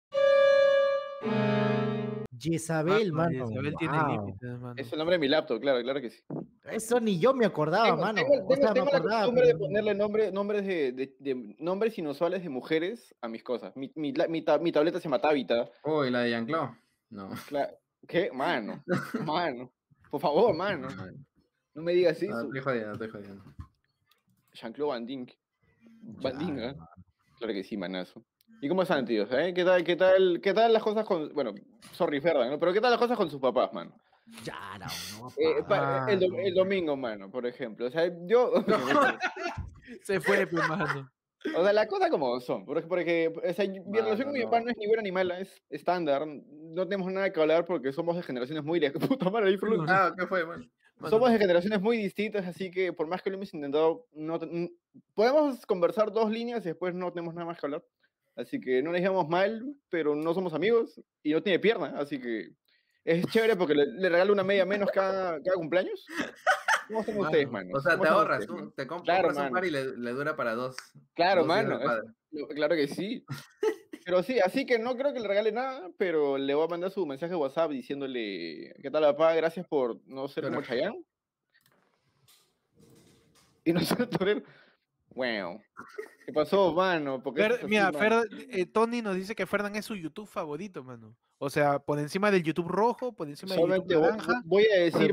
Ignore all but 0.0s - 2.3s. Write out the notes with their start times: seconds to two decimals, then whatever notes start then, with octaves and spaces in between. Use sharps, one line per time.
0.14 C#5 D5
1.22 C3 G#3 A#3 A4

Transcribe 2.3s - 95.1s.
Isabel, Ah, mano. Isabel tiene wow. límites, mano. Es el nombre de mi laptop, claro, claro que sí. Eso ni yo me acordaba, tengo, mano. tengo- O tengo- sea, me tengo la acordaba, costumbre de pero- ponerle nombre, nombres de, de- de- nombres inusuales de mujeres a mis cosas. Mi, mi, la- mi ta- mi tableta se llama Tabita. Uy, la de Jean-Claude. No. ¿Qué? Mano, mano. Por favor, mano. No me digas No, eso. estoy jodiendo, estoy jodiendo. Jean-Claude Van Dink. Van Dink, ¿eh? Claro que sí, manazo. ¿Y cómo están, tíos? eh? ¿Qué tal, qué tal, qué tal las cosas con. Bueno, sorry, Ferdan, ¿no? Pero ¿qué tal las cosas con sus papás, mano? Ya, no, no, Eh, pa- pa- el, do- el domingo, mano, por ejemplo. O sea, yo. Se fue, pues, mano. O sea, la cosa como son. Porque, porque o sea, mi Mano, relación con mi no. papá no es ni buena ni mala, es estándar. No tenemos nada que hablar porque somos de generaciones muy. le- Puta madre, ahí fue Ah, ¿qué fue, man? Mano, Somos de generaciones muy distintas, así que por más que lo hemos intentado, no podemos conversar dos líneas y después no tenemos nada más que hablar. Así que no les llevamos mal, pero no somos amigos y no tiene pierna, así que Es chévere porque le, le regalo una media menos cada, cada cumpleaños. ¿Cómo son ustedes, mano? O sea, ¿Cómo te ahorras, ustedes, tú, te compras Claro, un mano. par y le, le dura para dos. Claro, dos mano. es- claro que sí. Pero sí, así que no creo que le regale nada, pero le voy a mandar su mensaje de WhatsApp diciéndole, ¿qué tal, papá? Gracias por no ser como Claro. Chayanne. Y no ser torero. Wow. ¿Qué pasó, mano? Porque así, mira, mano. Fer- eh, Tony nos dice que Ferdan es su YouTube favorito, mano. O sea, por encima del YouTube rojo, por encima del YouTube naranja, voy a decir,